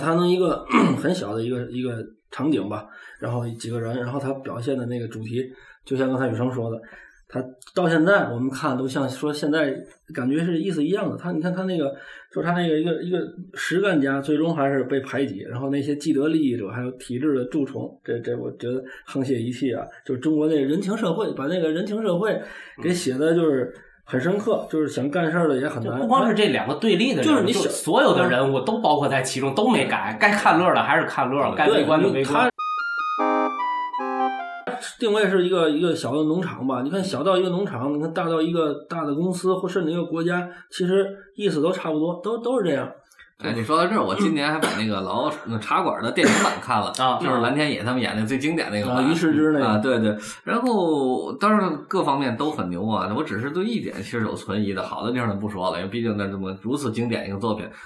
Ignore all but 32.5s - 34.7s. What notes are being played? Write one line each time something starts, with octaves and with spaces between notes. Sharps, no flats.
D#6
F6
D#6
C4 D#4 G#4 D6
B5
B5
C4 G4 G#5
G5
F5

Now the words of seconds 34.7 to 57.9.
它定位是一个一个小的农场吧？你看小到一个农场，你看大到一个大的公司，或甚至一个国家，其实意思都差不多，都都是这样。哎，你说到这儿，我今年还把那个老那茶馆的电影版看了啊就是蓝天野他们演的最经典那个于世之那个，啊，对对，然后当然各方面都很牛啊，我只是对一点其实有存疑的，好的地方就不说了，因为毕竟那这么如此经典一个作品。